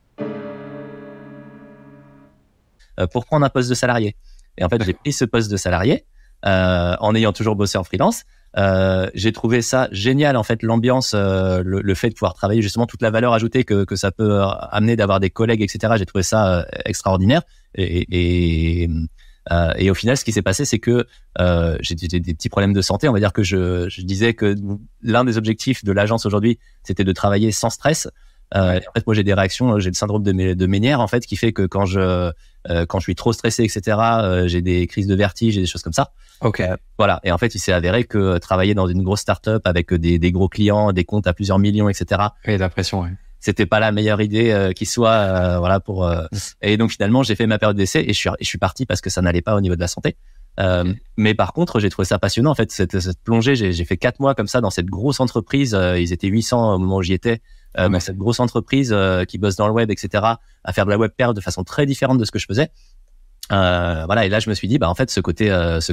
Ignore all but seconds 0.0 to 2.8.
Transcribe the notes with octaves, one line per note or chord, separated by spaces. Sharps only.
G#2 C#3 A3 D4